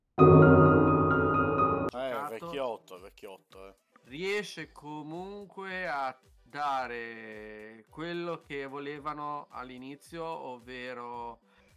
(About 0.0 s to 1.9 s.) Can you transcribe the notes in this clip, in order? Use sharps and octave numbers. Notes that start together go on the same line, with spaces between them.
G#1 F#2 D#3 F#3 D#6
F6
D#6
D#6
F6
D#6
D#6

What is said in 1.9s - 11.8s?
giocato, vecchiotto, vecchiotto, eh. riesce comunque a dare quello che volevano all'inizio, ovvero